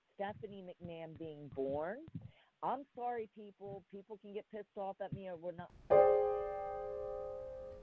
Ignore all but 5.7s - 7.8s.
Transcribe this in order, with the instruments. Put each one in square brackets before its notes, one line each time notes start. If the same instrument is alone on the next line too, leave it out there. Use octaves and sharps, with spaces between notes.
[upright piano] G#4 C5 D5 G5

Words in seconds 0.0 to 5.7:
Stephanie McMahon being born, I'm sorry, people. People can get pissed off at me, or we're not.